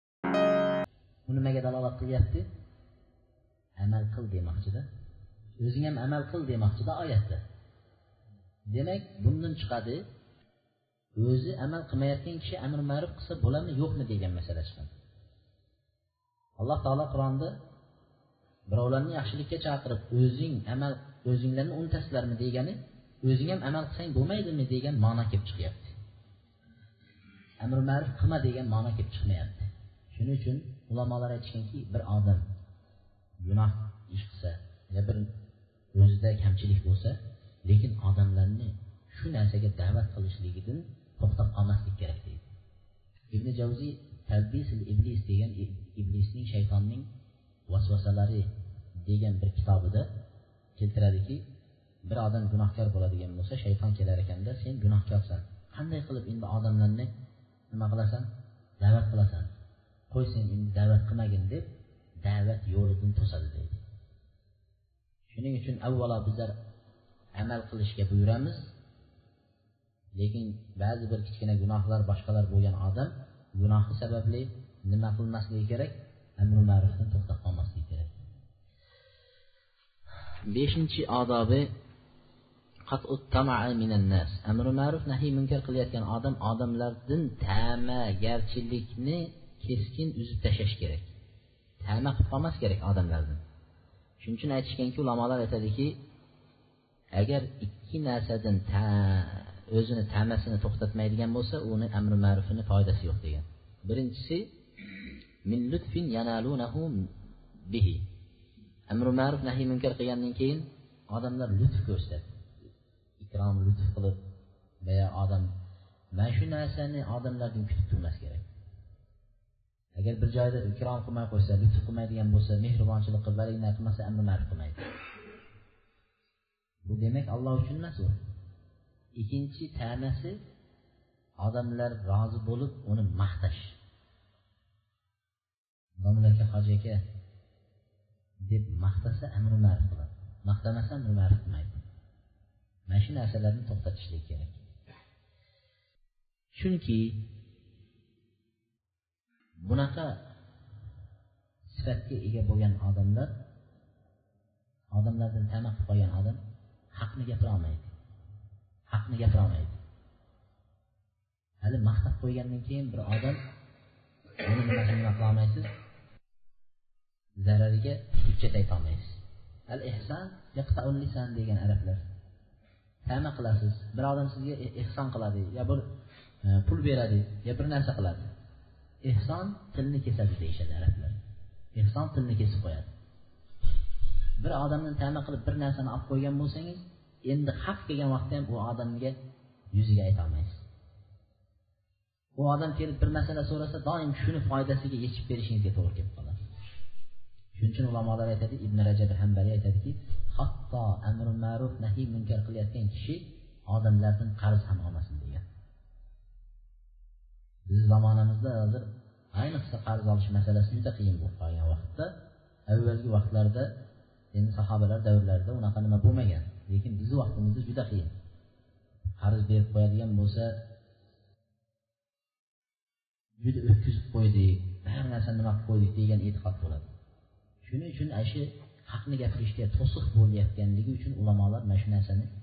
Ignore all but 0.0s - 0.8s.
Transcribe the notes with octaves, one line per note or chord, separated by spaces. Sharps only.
C#2 C#3 F#3
D#5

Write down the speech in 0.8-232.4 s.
Bu nimaga dalolat qilyapti? Amal qil demoqchida. O'zing ham amal qil demoqchida oyatda. Demak bundan chiqadi o'zi amal qilmayotgan kishi amr ma'ruf qilsa bo'ladimi yo'qmi degan masala chiqadi. Alloh taolo qur'onda birovlarni yaxshilikka chaqirib o'zing amal o'zinglarni unutasizlarmi degani o'zing ham amal qilsang bo'lmaydimi degan ma'no kelib chiqyapti. Amr ma'ruf qilma degan ma'no kelib chiqmayapti. Shuning uchun ulamolar aytishganki bir odam gunoh ish qilsa yo bir o'zida kamchilik bo'lsa lekin odamlarni shu narsaga da'vat qilishligidan to'xtab qolmaslik kerak deydi. Ibn javziy talbisil iblis degan iblisning shaytonning vasvasalari degan bir kitobida keltiradiki bir odam gunohkor bo'ladigan bo'lsa shayton kelar ekanda sen gunohkorsan. Qanday qilib endi odamlarni nima qilasan? Da'vat qilasan. Qo'y sen endi da'vat qilmagin deb da'vat yo'lidan to'sadi deydi. Shuning uchun avvalo bizlar amal qilishga buyuramiz. Lekin ba'zi bir kichkina gunohlar boshqalar bo'lgan odam gunohi sababli nima qilmasligi kerak amri ma'rufdan to'xtab qolmasligi kerak. Beshinchi odobi amri ma'ruf nahiy munkar qilayotgan odam odamlardan ta'magarchilikni keskin uzib tashlash kerak. Ta'ma qilib qolmas kerak odamlardan. Shuning uchun aytishganki ulamolar aytadiki agar ikki narsadan o'zini ta'masini to'xtatmaydigan bo'lsa uni amri ma'rufini foydasi yo'q degan. Birinchisi min lutfin yanalunahu bihi. Amri ma'ruf nahiy munkar qilgandan keyin odamlar lutf ko'rsatadi ikrom lutf qilib boya odam mana shu narsani odamlardan kutib turmas kerak. Agar bir joyda ikrom qilmay qo'ysa lutf qilmaydigan bo'lsa mehribonchilik qilib valina qilmasa amri ma'ruf qilmaydi. Bu demak alloh uchun emas u. Ikkinchi ta'nasi odamlar rozi bo'lib uni maqtash. Domla aka hoji aka deb maqtasa amri ma'ruf qiladi. Maqtamasa amri ma'ruf qilmaydi. Mana shu narsalarni to'xtatishlik kerak. Chunki bunaqa sifatga ega bo'lgan odamlar odamlardan tama qilib qolgan odam haqni gapira olmaydi. Haqni gapirolmaydi hali maqtab qo'ygandan keyin bir odam buni nimasini nima qilolmaysiz zarariga hujjat aytolmaysiz al ehson lisan degan arablar. Ta'ma qilasiz bir odam sizga ehson qiladi yo bir e, pul beradi yo bir narsa qiladi. Ehson tilni kesadi deyishadi arablar. Ehson tilni kesib qo'yadi. Bir odamni tana qilib bir narsani olib qo'ygan bo'lsangiz endi haq kelgan vaqtda ham u odamga yuziga aytolmaysiz u odam kelib bir masala so'rasa doim shuni foydasiga yechib berishingizga to'g'ri kelib qoladi. Shuning uchun ulamolar aytadi ibn rajab hambali aytadiki hatto amri ma'ruf nahiy munkar qilayotgan kishi odamlardan qarz ham olmasin degan. Bizni zamonamizda hozir ayniqsa qarz olish masalasi juda qiyin bo'lib qolgan vaqtda. Avvalgi vaqtlarda endi sahobalar davrlarida unaqa nima bo'lmagan. Lekin bizni vaqtimizda juda qiyin. Qarz berib qo'yadigan bo'lsa juda o'tkazib qo'ydik har narsani nima qilib qo'ydik degan e'tiqod bo'ladi. Shuning uchun ana shu haqni gapirishga to'siq bo'layotganligi uchun ulamolar mana shu narsani